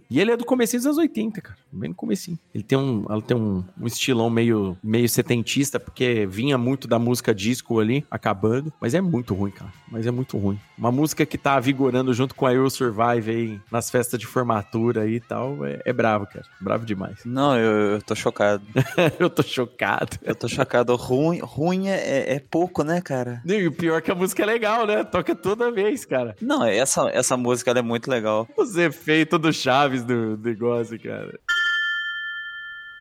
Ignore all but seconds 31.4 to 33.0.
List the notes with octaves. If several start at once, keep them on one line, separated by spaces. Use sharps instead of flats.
F6 A6 G7